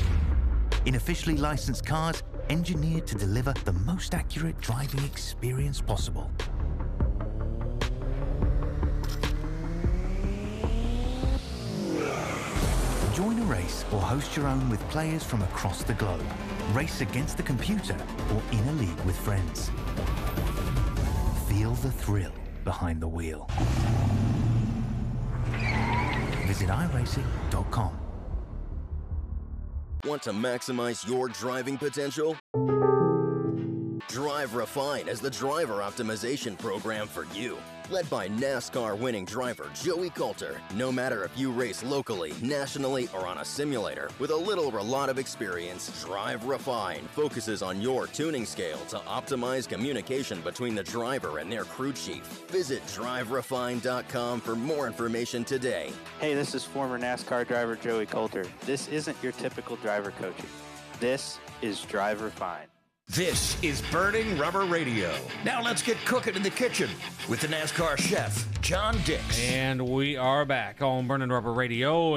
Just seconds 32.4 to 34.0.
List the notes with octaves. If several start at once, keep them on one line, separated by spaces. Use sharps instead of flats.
C3 A4
G#4
G4 A4
E3
A2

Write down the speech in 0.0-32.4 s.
in officially licensed cars engineered to deliver the most accurate driving experience possible. Join a race or host your own with players from across the globe. Race against the computer or in a league with friends. Feel the thrill behind the wheel. Visit iRacing.com. Want to maximize your driving potential?